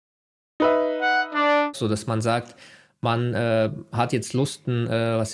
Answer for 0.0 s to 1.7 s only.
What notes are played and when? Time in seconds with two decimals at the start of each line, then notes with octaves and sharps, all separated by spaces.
0.60 D#4 B4 E5
1.01 F#5
1.33 D4 D5